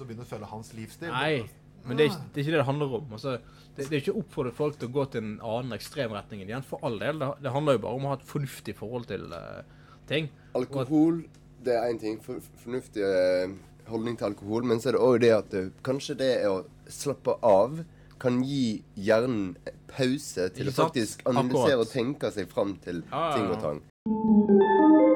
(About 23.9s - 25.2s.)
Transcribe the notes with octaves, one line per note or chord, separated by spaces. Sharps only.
A3
G#3
G4
A5
D#4
C5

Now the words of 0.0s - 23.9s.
og begynne å følge hans livsstil. nei. Men det er, ikke, det er ikke det det handler om. Altså, det, det er ikke oppfordre folk til å gå til en annen ekstrem retning igjen. For all del. Det, det handler jo bare om å ha et fornuftig forhold til uh, ting. Alkohol, det er én ting. For, fornuftig uh, holdning til alkohol. Men så er det òg det at uh, kanskje det er å slappe av kan gi hjernen pause til å faktisk analysere Akkurat. og tenke seg fram til Ja, ja, ting og tang.